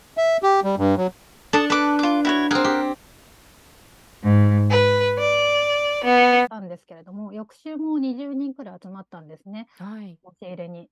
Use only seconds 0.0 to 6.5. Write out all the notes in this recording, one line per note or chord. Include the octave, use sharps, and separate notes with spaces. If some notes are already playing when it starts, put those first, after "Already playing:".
E5
G4
G3
G2
F#3
D4 A4 A5 D#6
A4 B4 D6
F4 D6
E4 F#4 C#5
C4 G#4 A#4 F#5
G4
G#2
B4
D5
B3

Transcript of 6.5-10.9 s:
たんですけれども、翌週も20人くらい集まったんですね。はい。申し入れに。